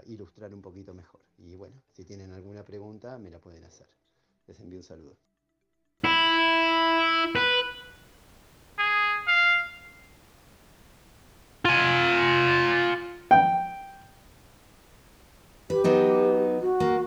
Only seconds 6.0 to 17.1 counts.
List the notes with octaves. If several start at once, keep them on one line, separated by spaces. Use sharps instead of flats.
E4
B4
G#4
F5
F4 G#5
G5
G4 B4
F#3 B3 D#4
F#4
A#3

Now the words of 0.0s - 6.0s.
ilustrar un poquito mejor. Y bueno, si tienen alguna pregunta, me la pueden hacer. Les envío un saludo.